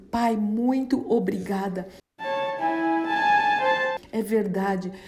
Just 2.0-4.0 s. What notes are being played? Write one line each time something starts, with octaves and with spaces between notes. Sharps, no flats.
C#5 A5
E4 G#5
G#5 A5
C5 A5